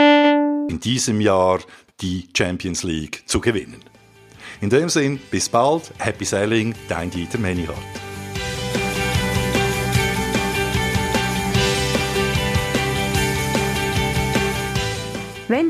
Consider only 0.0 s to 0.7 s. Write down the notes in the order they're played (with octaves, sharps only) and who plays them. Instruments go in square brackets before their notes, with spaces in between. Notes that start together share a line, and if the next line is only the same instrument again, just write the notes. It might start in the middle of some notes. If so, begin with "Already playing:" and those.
Already playing: [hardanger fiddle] D4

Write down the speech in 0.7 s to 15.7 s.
in diesem Jahr die Champions League zu gewinnen. In dem Sinn, bis bald, Happy Selling, dein Dieter Menihardt. Wenn